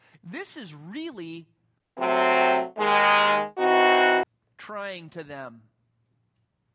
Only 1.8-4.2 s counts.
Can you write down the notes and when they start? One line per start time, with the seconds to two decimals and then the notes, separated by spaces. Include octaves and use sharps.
1.98 C3 F#3 A3 C4
2.78 D#2 D#3 G#3
3.58 E3 C4 D#4 F#4